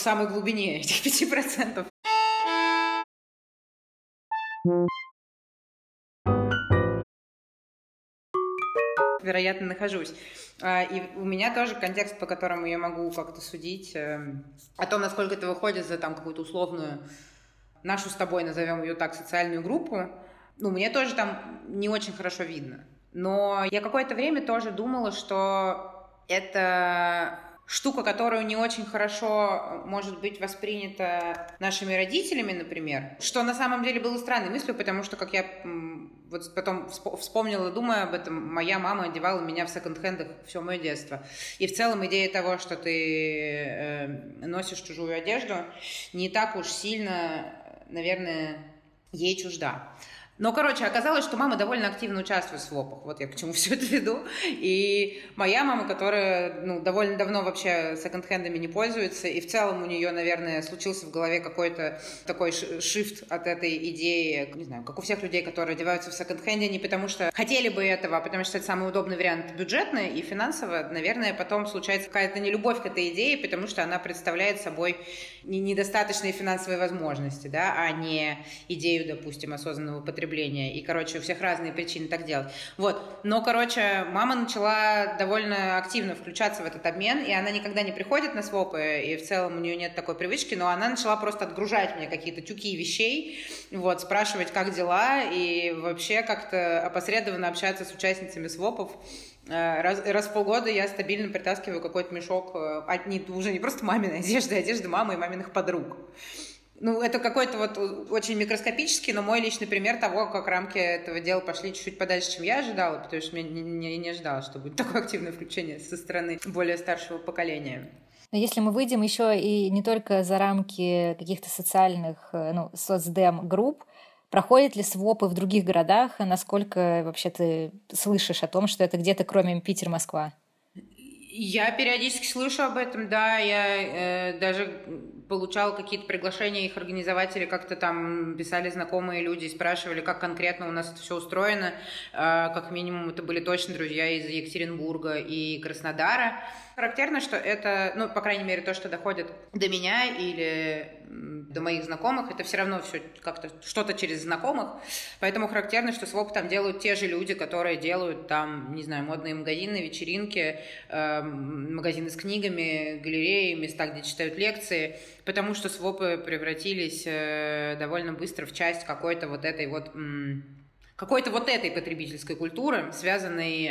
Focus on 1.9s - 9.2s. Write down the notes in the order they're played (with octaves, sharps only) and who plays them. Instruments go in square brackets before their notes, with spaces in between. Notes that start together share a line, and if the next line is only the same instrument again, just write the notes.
[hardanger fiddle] A4 A#5
E4 A4
[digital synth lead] A5
F3
C6
[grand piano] G#1 G3 B3 D#6
F6 F#6 F#7
A1 F3 B4 D6 A#6
[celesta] F#4 C#6 D6
D#6 D7
A#4 D5 C#6 A#6 D#7
G#4 C#5 A5 A#5 D#6 F#6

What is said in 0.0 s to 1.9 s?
самой глубине этих пяти процентов,